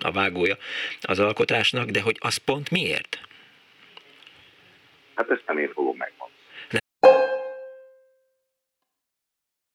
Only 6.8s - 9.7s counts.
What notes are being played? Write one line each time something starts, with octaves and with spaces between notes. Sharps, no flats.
C5 G#5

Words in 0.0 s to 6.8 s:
a vágója az alkotásnak, de hogy az pont miért? Hát ezt nem én fogom megmondani. De,